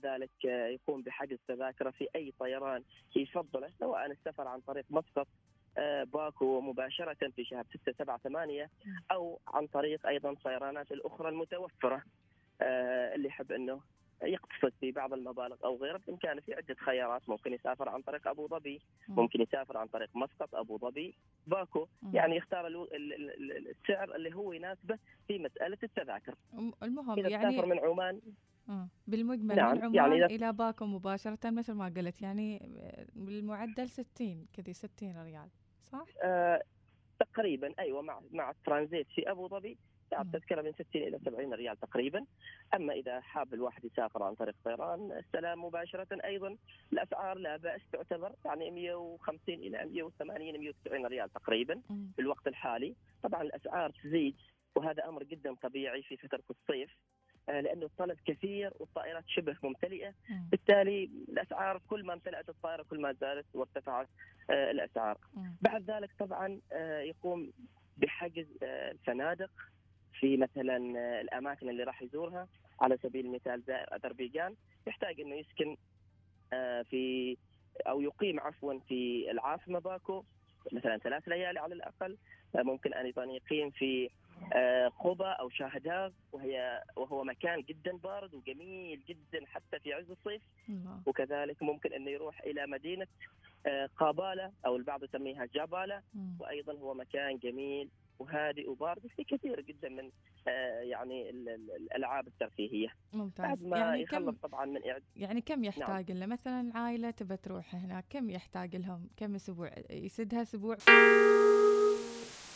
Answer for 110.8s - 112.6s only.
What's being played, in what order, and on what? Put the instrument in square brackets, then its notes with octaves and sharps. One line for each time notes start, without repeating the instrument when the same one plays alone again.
[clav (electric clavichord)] A#3 G4 [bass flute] G#4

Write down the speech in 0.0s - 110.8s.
ذلك آه، يقوم بحجز تذاكره في أي طيران يفضله سواء السفر عن طريق مسقط آه، باكو مباشرة في شهر 6 7 8 أو عن طريق أيضا الطيرانات الأخرى المتوفرة آه، اللي يحب إنه يقتصد في بعض المبالغ أو غيره بإمكانه في عدة خيارات ممكن يسافر عن طريق أبو ظبي مم. ممكن يسافر عن طريق مسقط أبو ظبي باكو. يعني يختار السعر اللي هو يناسبه في مسألة التذاكر الم- المهم يعني من عمان آه. بالمجمل نعم. من عمان يعني إلى باكو مباشرة مثل ما قلت يعني بالمعدل 60 كذي 60 ريال صح؟ آه تقريبا أيوه مع مع الترانزيت في أبو ظبي ساعات تذكره من 60 إلى 70 ريال تقريبا أما إذا حاب الواحد يسافر عن طريق طيران السلام مباشرة أيضا الأسعار لا بأس تعتبر يعني 150 إلى 180 190 ريال تقريبا في الوقت الحالي طبعا الأسعار تزيد وهذا أمر جدا طبيعي في فترة الصيف آه، لأنه الطلب كثير والطائرات شبه ممتلئة. بالتالي الأسعار كل ما امتلأت الطائرة كل ما زادت وارتفعت آه، الأسعار. بعد ذلك طبعا آه، يقوم بحجز الفنادق في مثلا الأماكن اللي راح يزورها على سبيل المثال زائر أذربيجان. يحتاج إنه يسكن في أو يقيم عفوا في العاصمة باكو مثلا ثلاث ليالي على الأقل. ممكن أيضا يقيم في قبة أو شاهداغ وهي وهو مكان جدا بارد وجميل جدا حتى في عز الصيف. وكذلك ممكن انه يروح إلى مدينة قابالة أو البعض يسميها جابالة. وأيضا هو مكان جميل وهادئ وبارد في كثير جدا من آه، يعني الألعاب الترفيهية. ممتاز. بعد ما يعني يخلص كم طبعا من إعد... يعني كم يحتاج نعم. له مثلا عائلة تبى تروح هناك كم يحتاج لهم؟ كم أسبوع؟ يسدها أسبوع